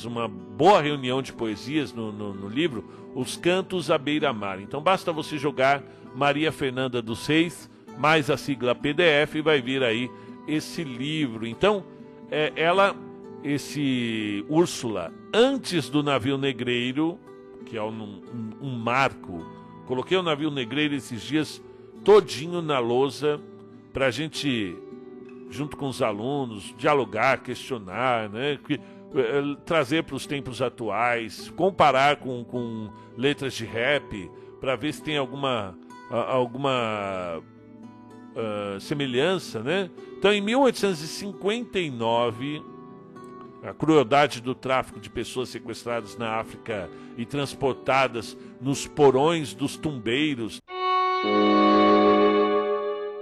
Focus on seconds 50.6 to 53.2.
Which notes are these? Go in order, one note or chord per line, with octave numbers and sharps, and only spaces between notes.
F#4
G#2 G#4 D5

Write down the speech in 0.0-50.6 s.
uma boa reunião de poesias no, no, no livro, Os Cantos à Beira-Mar. Então basta você jogar Maria Fernanda dos Reis, mais a sigla PDF, e vai vir aí esse livro. Então, é, ela, esse Úrsula, antes do navio negreiro, que é um, um, um marco Coloquei o navio negreiro esses dias todinho na lousa para a gente, junto com os alunos, dialogar, questionar, né? Eh, trazer para os tempos atuais, comparar com, com letras de rap para ver se tem alguma, alguma uh, semelhança, né? Então, em 1859, a crueldade do tráfico de pessoas sequestradas na África e transportadas nos porões dos tumbeiros,